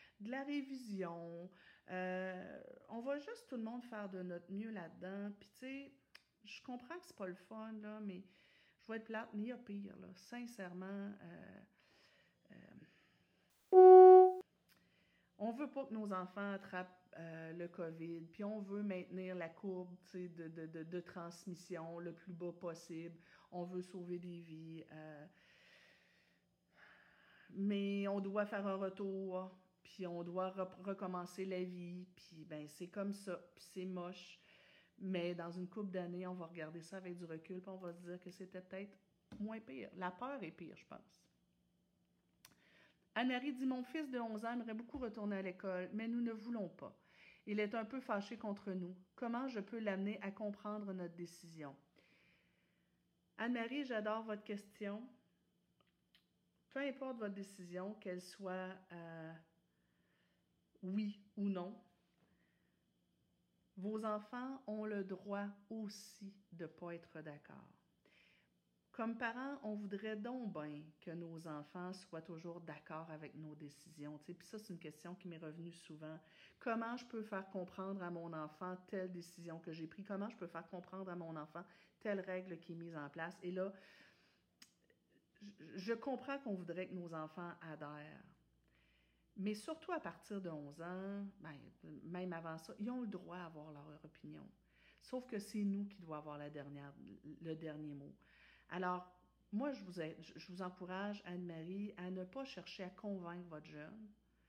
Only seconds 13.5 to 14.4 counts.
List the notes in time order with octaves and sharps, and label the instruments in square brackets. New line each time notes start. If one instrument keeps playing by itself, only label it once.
[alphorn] F#4